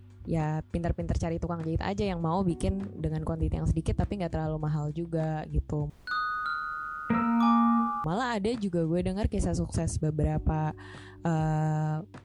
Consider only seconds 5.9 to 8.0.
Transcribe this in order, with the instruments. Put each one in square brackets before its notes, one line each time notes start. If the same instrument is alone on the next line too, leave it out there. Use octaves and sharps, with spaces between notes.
[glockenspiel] D#6 F#6
F6
[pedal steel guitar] A#3 E6
[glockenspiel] G#5 D6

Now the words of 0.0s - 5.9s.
Ya pintar-pintar cari tukang jahit aja yang mau bikin dengan kuantiti yang sedikit tapi nggak terlalu mahal juga gitu.